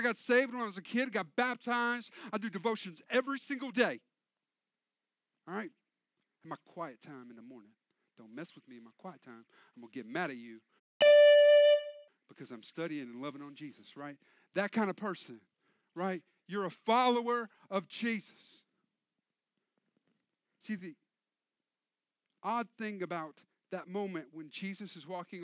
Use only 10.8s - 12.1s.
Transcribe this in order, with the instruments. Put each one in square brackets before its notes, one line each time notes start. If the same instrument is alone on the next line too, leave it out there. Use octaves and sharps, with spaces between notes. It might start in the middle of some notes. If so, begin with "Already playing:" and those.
[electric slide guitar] D5